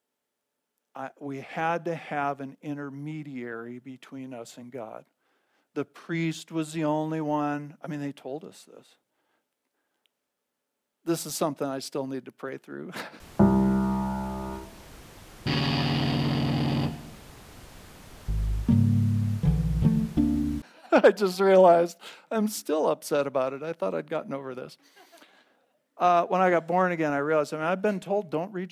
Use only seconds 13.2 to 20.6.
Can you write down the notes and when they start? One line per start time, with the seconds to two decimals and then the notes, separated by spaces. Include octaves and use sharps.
13.39 C2
15.47 D#2 C#3
18.28 G#1
18.68 G#2 C#3 G3 A#3
19.43 A#1 D3 E3
19.82 D3 D#3 F3 A3
20.17 D2 A#3 C4 D4